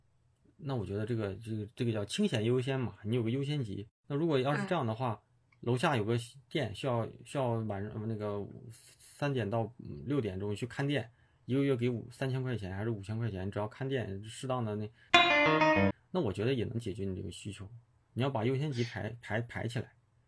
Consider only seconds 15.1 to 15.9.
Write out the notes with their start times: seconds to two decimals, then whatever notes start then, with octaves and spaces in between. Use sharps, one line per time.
15.14 F4
15.30 D4
15.46 D#3
15.61 D#4
15.76 G2